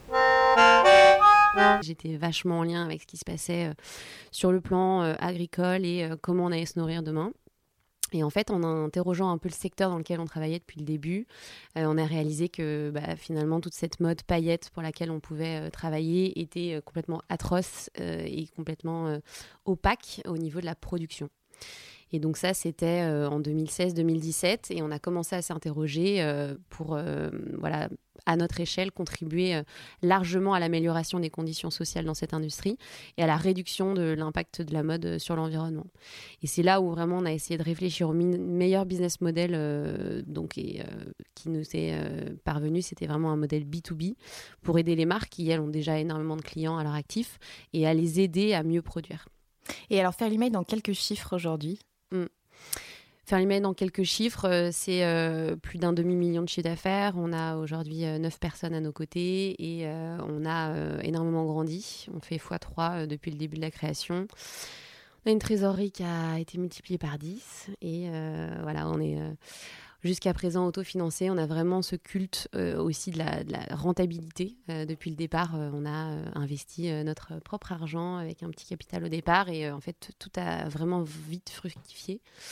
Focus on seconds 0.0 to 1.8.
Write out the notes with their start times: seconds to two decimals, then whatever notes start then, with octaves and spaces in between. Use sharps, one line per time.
0.10 C4 A#4
0.56 A#3 C5 A5
0.84 F#4 D5 G5
1.21 G#5 D#6
1.56 G#3 G4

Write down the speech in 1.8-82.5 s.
J'étais vachement en lien avec ce qui se passait sur le plan agricole et comment on allait se nourrir demain. Et en fait, en interrogeant un peu le secteur dans lequel on travaillait depuis le début, euh, on a réalisé que bah, finalement toute cette mode paillette pour laquelle on pouvait euh, travailler était euh, complètement atroce et complètement opaque au niveau de la production. Et donc ça, c'était en 2016-2017, et on a commencé à s'interroger pour, voilà, à notre échelle, contribuer euh, largement à l'amélioration des conditions sociales dans cette industrie et à la réduction de l'impact de la mode euh, sur l'environnement. Et c'est là où vraiment on a essayé de réfléchir au meilleur business model euh, donc, et, qui nous est parvenu. C'était vraiment un modèle B2B pour aider les marques qui, elles, ont déjà énormément de clients à leur actif et à les aider à mieux produire. Et alors, faire l'email dans quelques chiffres aujourd'hui? Hmm. Faire l'email dans quelques chiffres, euh, c'est euh, plus d'un demi-million de chiffre d'affaires. On a aujourd'hui euh, neuf personnes à nos côtés et on a énormément grandi. On fait x3 depuis le début de la création. On a une trésorerie qui a été multipliée par 10 et voilà, on est jusqu'à présent autofinancé. On a vraiment ce culte euh, aussi de la, rentabilité. Euh, depuis le départ, euh, on a investi notre propre argent avec un petit capital au départ et en fait, tout a vraiment vite fructifié.